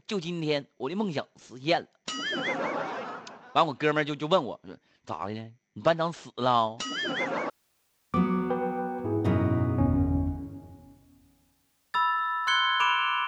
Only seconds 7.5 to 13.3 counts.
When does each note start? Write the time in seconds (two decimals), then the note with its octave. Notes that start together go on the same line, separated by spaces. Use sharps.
8.14 F#3 B3 D6
8.50 B4 G5
9.04 G#2 E4 G#4
9.24 F#2 B2 D#4
9.78 G1 E2 C#4
11.94 B5 E6 A6
12.47 C6 F#6 G#6 C#7 G7
12.80 B5 D6 D7 E7 F7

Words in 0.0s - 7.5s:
就今天，我的梦想实现了。完，我哥们就就问我说咋的呢？你班长死了？